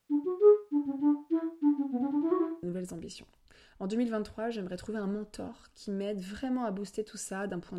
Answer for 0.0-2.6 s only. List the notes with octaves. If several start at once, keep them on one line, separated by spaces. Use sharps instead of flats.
D4
F#4
G#4
D4
C#4
D4
E4
D4
C#4
B3
C#4
D4
E4
F#4
E4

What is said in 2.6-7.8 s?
nouvelles ambitions. En 2023, j'aimerais trouver un mentor qui m'aide vraiment à booster tout ça d'un point